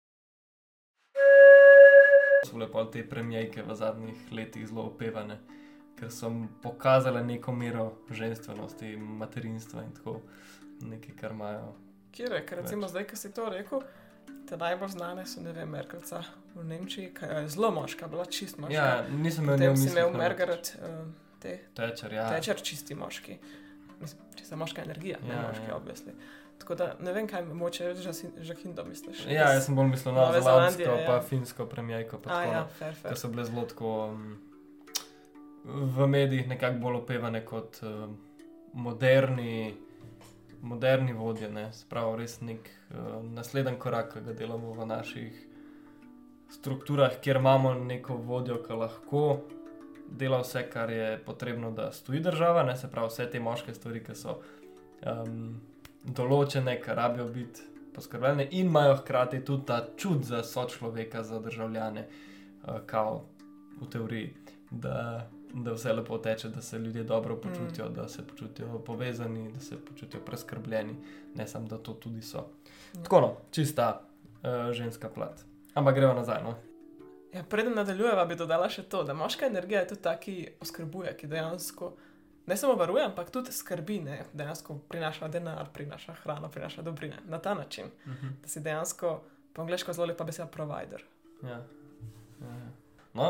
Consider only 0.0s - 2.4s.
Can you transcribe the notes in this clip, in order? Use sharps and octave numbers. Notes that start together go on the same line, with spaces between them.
C#5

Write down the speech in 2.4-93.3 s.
so bile pol te premijejke v zadnjih letih zelo opevane, ker so pokazale neko mero ženstvenosti, materinstva in tako nekaj, kar imajo. Kire, ker recimo Več. zdaj, ko si to rekel, te najbolj znane so, ne vem, Merkelca v Nemčiji, ki je zelo moška, bila čist moška. Ja, nisem imel Potem ne si imel Margaret, uh, te Tečer, ja. tečer čisti moški. Mislim, čista moška energija, ne Ja, moški, ja. obvisli. Tako da ne vem, kaj moče Žakindo misliš. Ja, jaz sem bolj mislil na Nove zelandsko, Zelandije, pa ja. finsko premijejko. A ja, fair, Ker fair. so bile zelo tako um, v medijih nekako bolj opevane kot um, moderni, moderni vodje. Ne? Spravo res nek uh, naslednji korak, ki ga delamo v naših strukturah, kjer imamo neko vodjo, ki lahko dela vse, kar je potrebno, da stoji država, ne? se pravi vse te moške stvari, ki so um, določene, ki rabijo biti. Poskrbljene in imajo hkrati tudi ta čut za sočloveka, za državljane, uh, kao v teoriji, da, da vse lepo teče, da se ljudje dobro počutijo, mm. da se počutijo povezani, da se počutijo preskrbljeni, ne samo da to tudi so. Ja. Tako no, čista uh, ženska plat. Ampak gremo nazaj. No? Ja, preden nadaljujeva, bi dodala še to, da moška energija je tudi ta, ki oskrbuje, ki dejansko ne samo varuje, ampak tudi skrbi, ne? dejansko prinaša denar, prinaša hrano, prinaša dobrine. Na ta način, Uh -huh. da si dejansko, po angliško zelo lepa beseda, provider. ja. Ja, ja. No,